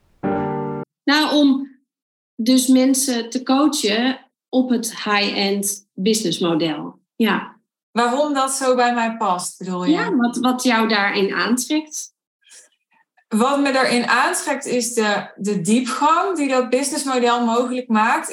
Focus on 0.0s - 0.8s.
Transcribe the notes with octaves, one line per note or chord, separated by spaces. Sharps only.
D3 G3 A#3 D4 G4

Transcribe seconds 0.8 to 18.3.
nou om dus mensen te coachen op het high-end business model. Ja. Waarom dat zo bij mij past, bedoel je? Ja, wat, wat jou daarin aantrekt. Wat me daarin aantrekt is de, de diepgang die dat businessmodel mogelijk maakt.